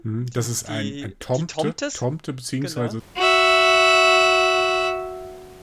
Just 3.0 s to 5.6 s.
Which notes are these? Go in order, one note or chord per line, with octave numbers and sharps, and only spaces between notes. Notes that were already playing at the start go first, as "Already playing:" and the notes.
F#4 E5